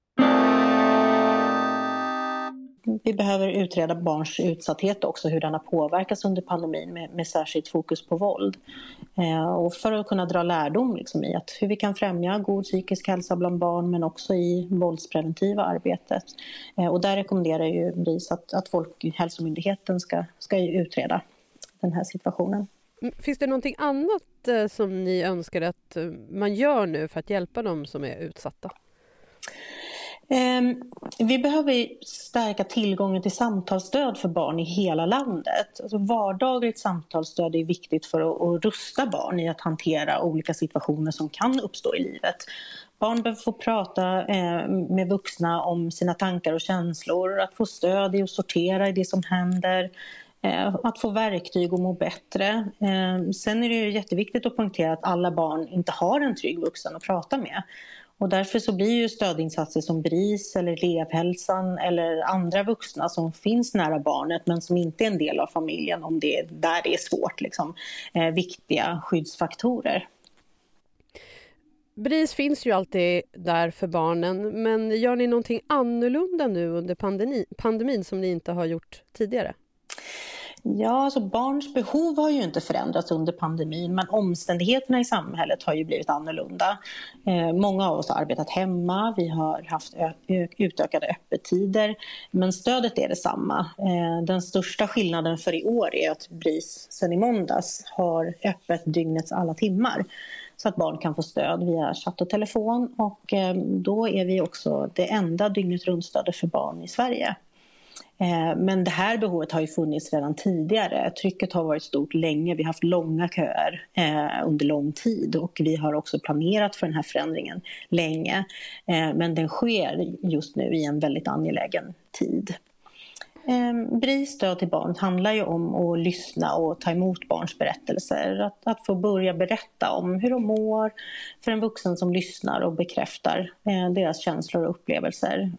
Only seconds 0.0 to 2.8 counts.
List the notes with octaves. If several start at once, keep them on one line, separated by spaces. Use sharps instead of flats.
A#2 A3 C4 D#4 G4 D5 A5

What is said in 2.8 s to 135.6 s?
vi behöver utreda barns utsatthet också, hur den har påverkats under pandemin med, med särskilt fokus på våld. Ehm, och för att kunna dra lärdom liksom i att hur vi kan främja god psykisk hälsa bland barn men också i våldspreventiva arbetet. Ehm, och där rekommenderar ju BRIS att, att Folkhälsomyndigheten ska, ska utreda den här situationen. Mm, finns det någonting annat eh, som ni önskar att eh, man gör nu för att hjälpa de som är utsatta? Ehm, vi behöver stärka tillgången till samtalsstöd för barn i hela landet. Alltså vardagligt samtalsstöd är viktigt för att, rusta barn i att hantera olika situationer som kan uppstå i livet. Barn behöver få prata eh, med vuxna om sina tankar och känslor, att få stöd i att sortera i det som händer, eh, att få verktyg och må bättre. Ehm, sen är det jätteviktigt att poängtera att alla barn inte har en trygg vuxen att prata med. Och därför så blir ju stödinsatser som BRIS eller elevhälsan eller andra vuxna som finns nära barnet men som inte är en del av familjen, om det är där det är svårt, liksom, eh, viktiga skyddsfaktorer. BRIS finns ju alltid där för barnen, men gör ni någonting annorlunda nu under pandemi, pandemin som ni inte har gjort tidigare? Ja, alltså barns behov har ju inte förändrats under pandemin men omständigheterna i samhället har ju blivit annorlunda. Eh, många av oss har arbetat hemma, vi har haft utökade öppettider men stödet är detsamma. Eh, den största skillnaden för i år är att BRIS sedan i måndags har öppet dygnets alla timmar. så att barn kan få stöd via chatt och telefon. Och eh, då är vi också det enda dygnet runt-stödet för barn i Sverige. Eh, men det här behovet har ju funnits redan tidigare. Trycket har varit stort länge. Vi har haft långa köer eh, under lång tid och vi har också planerat för den här förändringen länge. Eh, men den sker just nu i en väldigt angelägen tid. Eh, BRIS stöd till barn handlar ju om att lyssna och ta emot barns berättelser. Att, att få börja berätta om hur de mår för en vuxen som lyssnar och bekräftar eh, deras känslor och upplevelser.